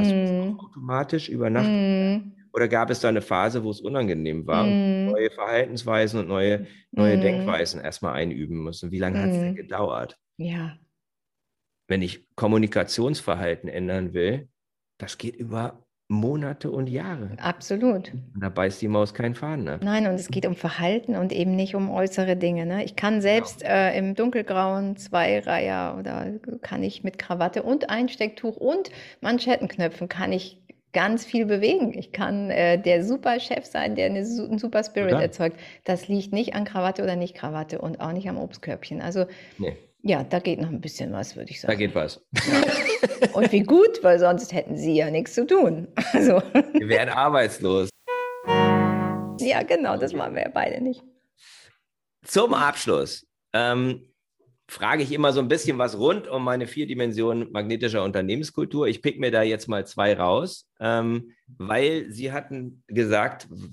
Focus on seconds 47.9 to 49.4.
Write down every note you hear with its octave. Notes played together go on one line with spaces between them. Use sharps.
B4
G#2 D#3 F#3 A#4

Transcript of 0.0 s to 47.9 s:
Hast du das mhm. automatisch über Nacht? Mm. Oder gab es da eine Phase, wo es unangenehm war mm. und neue Verhaltensweisen und neue, neue mm. Denkweisen erstmal einüben mussten? Wie lange mm. hat es denn gedauert? Ja. Wenn ich Kommunikationsverhalten ändern will, das geht über Monate und Jahre. Absolut. Und da beißt die Maus keinen Faden ab. Nein, und es geht um Verhalten und eben nicht um äußere Dinge. Ne? Ich kann selbst genau. äh, im dunkelgrauen Zweireiher oder kann ich mit Krawatte und Einstecktuch und Manschettenknöpfen kann ich ganz viel bewegen. Ich kann äh, der super Chef sein, der eine, einen super Spirit erzeugt. Das liegt nicht an Krawatte oder nicht Krawatte und auch nicht am Obstkörbchen. Also nee. Ja, da geht noch ein bisschen was, würde ich sagen. Da geht was. Und wie gut, weil sonst hätten sie ja nichts zu tun. Also. Wir wären arbeitslos.